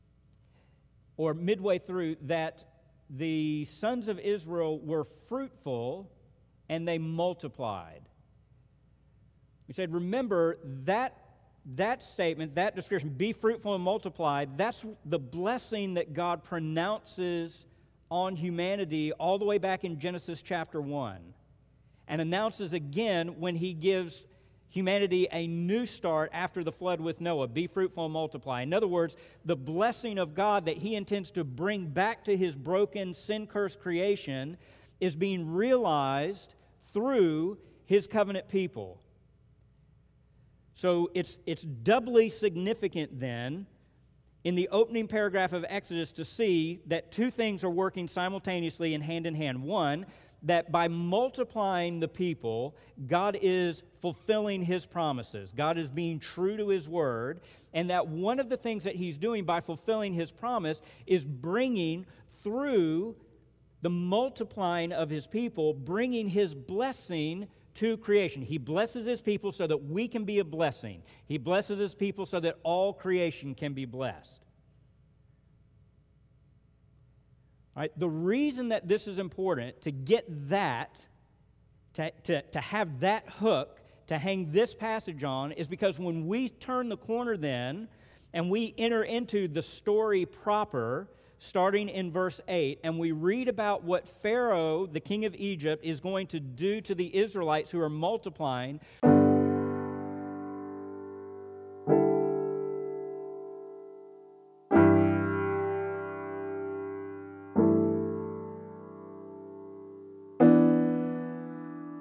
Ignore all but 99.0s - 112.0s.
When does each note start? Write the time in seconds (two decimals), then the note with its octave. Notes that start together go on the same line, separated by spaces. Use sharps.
99.03 G2 D3 B3 D4
101.87 D3 G3 E4 A4
104.71 G2 E3 G3 E4 G4
107.56 G2 E3 A3 E4 A4
110.40 E3 B3 D4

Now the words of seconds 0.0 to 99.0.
or midway through, that the sons of Israel were fruitful and they multiplied. We said, remember that, that statement, that description, be fruitful and multiply, that's the blessing that God pronounces on humanity all the way back in Genesis chapter 1 and announces again when he gives humanity a new start after the flood with Noah be fruitful and multiply. In other words, the blessing of God that he intends to bring back to his broken, sin cursed creation is being realized through his covenant people. So it's, it's doubly significant then in the opening paragraph of Exodus to see that two things are working simultaneously and hand in hand. One, that by multiplying the people, God is fulfilling his promises. God is being true to his word. And that one of the things that he's doing by fulfilling his promise is bringing through the multiplying of his people, bringing his blessing to creation. He blesses his people so that we can be a blessing, he blesses his people so that all creation can be blessed. Right? The reason that this is important to get that, to, to, to have that hook to hang this passage on, is because when we turn the corner then and we enter into the story proper, starting in verse 8, and we read about what Pharaoh, the king of Egypt, is going to do to the Israelites who are multiplying,